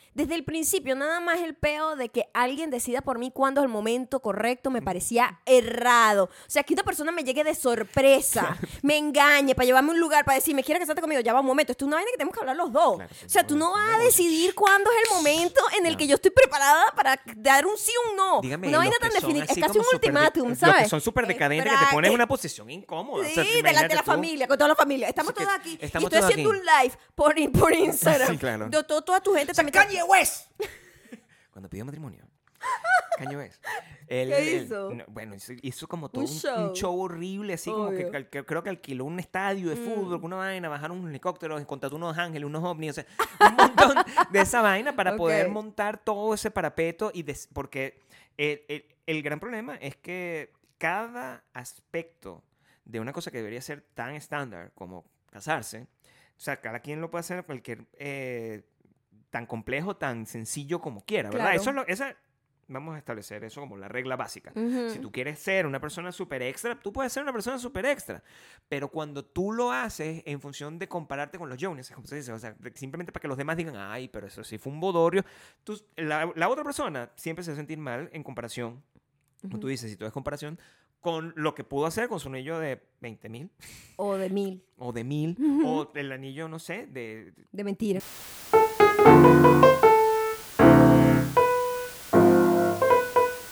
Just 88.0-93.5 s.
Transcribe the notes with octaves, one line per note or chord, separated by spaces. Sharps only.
A4
G#4
G#4
E2 D3 F3 A4
B4
B4
C5
A4
D2 C3 E3
B4
G#1 G#2 F3
C5
B4
B4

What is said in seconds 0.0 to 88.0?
Desde el principio, nada más el peo de que alguien decida por mí cuándo es el momento correcto me parecía errado. O sea, que una persona me llegue de sorpresa, me engañe para llevarme a un lugar, para decirme, ¿quieres casarte conmigo? Ya va un momento, esto es una vaina que tenemos que hablar los dos. Claro, o sea, tú no vas a decidir cuándo es el momento en el No. que yo estoy preparada para dar un sí o un no. Dígame, una vaina tan definida. Es casi un ultimátum, ¿sabes? son súper decadentes que te ponen en una posición incómoda. Sí, O sea, delante de la tú. familia, con toda la familia. Estamos todos aquí. estamos y estoy todos haciendo aquí. un live por, por Instagram. Sí, claro. De todo- toda tu gente también. Kanye West. Cuando pidió matrimonio. Kanye West. Él- ¿Qué él- hizo? no, bueno, hizo, hizo como todo Un un, un show. show. horrible, así como que, Obvio. que creo que alquiló un estadio de Mm. fútbol, una vaina, bajaron un helicóptero, contrató unos ángeles, unos ovnis, o sea, un montón de esa vaina para poder Ok. montar todo ese parapeto y des- porque el, el- el gran problema es que cada aspecto de una cosa que debería ser tan estándar como casarse, o sea, cada quien lo puede hacer cualquier eh, tan complejo, tan sencillo como quiera, ¿verdad? Claro. Eso es lo, esa, vamos a establecer eso como la regla básica. Si tú quieres ser una persona súper extra, tú puedes ser una persona súper extra. Pero cuando tú lo haces en función de compararte con los Jones, como se dice, o sea, simplemente para que los demás digan, ay, pero eso sí fue un bodorio, tú, la, la otra persona siempre se va a sentir mal en comparación, como tú dices, si tú ves comparación, con lo que pudo hacer con su anillo de 20 mil O de mil. o de mil o el anillo, no sé, de, De mentira.